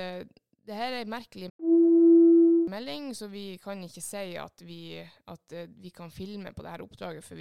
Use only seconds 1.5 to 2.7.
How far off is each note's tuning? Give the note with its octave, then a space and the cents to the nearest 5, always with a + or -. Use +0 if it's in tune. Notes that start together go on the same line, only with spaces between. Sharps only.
E4 +25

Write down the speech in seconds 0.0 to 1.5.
eh, det her er en merkelig